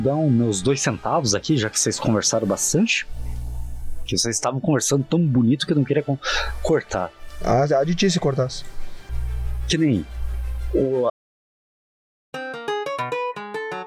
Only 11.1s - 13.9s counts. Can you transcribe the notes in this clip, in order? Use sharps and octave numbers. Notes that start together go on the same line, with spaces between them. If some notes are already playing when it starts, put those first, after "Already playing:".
C4
A#3
G#4
C#5
B2
B4
G#3
A4
F#3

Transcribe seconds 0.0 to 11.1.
dar um, meus dois centavos aqui, já que vocês conversaram bastante. Que vocês estavam conversando tão bonito que eu não queria cortar. Ah, a de ti se cortasse. Que nem o-